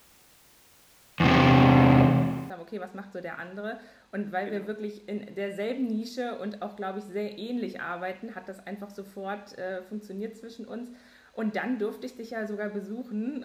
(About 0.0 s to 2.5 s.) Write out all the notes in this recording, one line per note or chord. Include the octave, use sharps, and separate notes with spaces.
E2 C3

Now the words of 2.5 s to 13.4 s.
haben, okay, was macht so der andere? Und weil wir genau. wirklich in derselben Nische und auch, glaube ich, sehr ähnlich arbeiten, hat das einfach sofort äh, funktioniert zwischen uns. Und dann durfte ich dich ja sogar besuchen